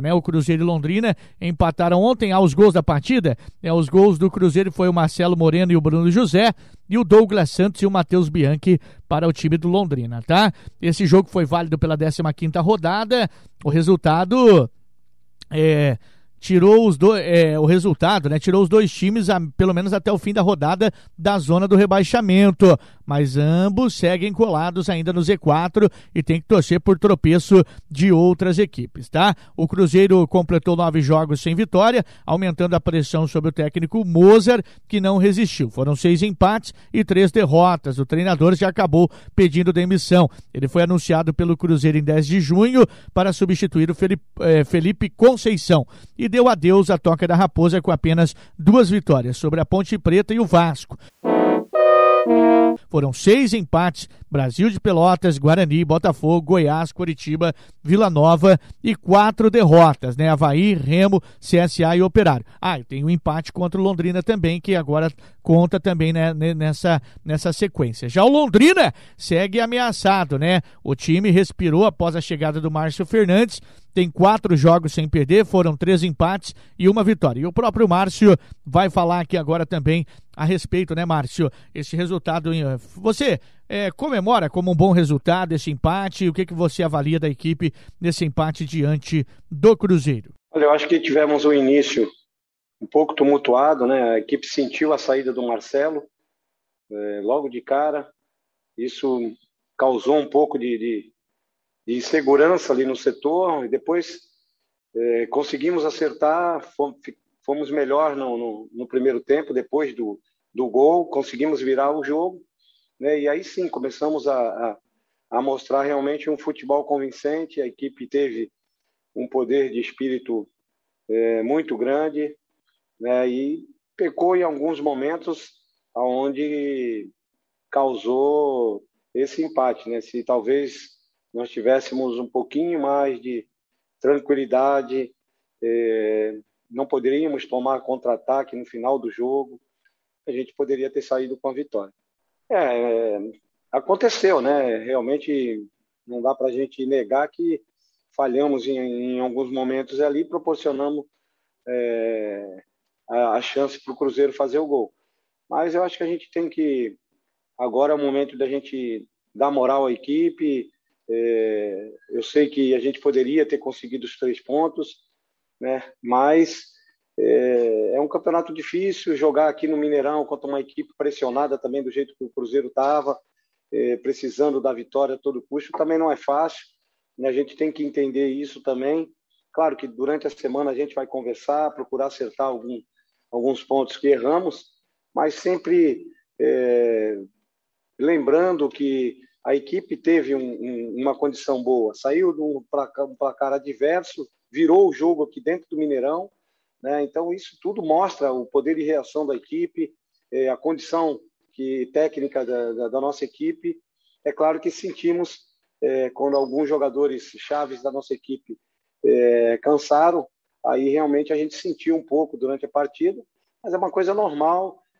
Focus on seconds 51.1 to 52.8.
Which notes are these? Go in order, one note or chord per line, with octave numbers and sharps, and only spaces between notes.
F3 F#3 A3 B3 D#4 E4
F#4 B4 C5 D5 D#5
A#3 E4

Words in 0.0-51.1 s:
Né? O Cruzeiro e Londrina empataram ontem aos gols da partida. Né, os gols do Cruzeiro foi o Marcelo Moreno e o Bruno José, e o Douglas Santos e o Matheus Bianchi para o time do Londrina. tá? Esse jogo foi válido pela 15 rodada. O resultado é tirou os dois, é, o resultado, né? Tirou os dois times, a, pelo menos até o fim da rodada, da zona do rebaixamento. Mas ambos seguem colados ainda no Z4 e tem que torcer por tropeço de outras equipes, tá? O Cruzeiro completou nove jogos sem vitória, aumentando a pressão sobre o técnico Mozart, que não resistiu. Foram seis empates e três derrotas. O treinador já acabou pedindo demissão. Ele foi anunciado pelo Cruzeiro em 10 de junho para substituir o Felipe, é, Felipe Conceição. E e deu adeus à Toca da Raposa com apenas duas vitórias sobre a Ponte Preta e o Vasco.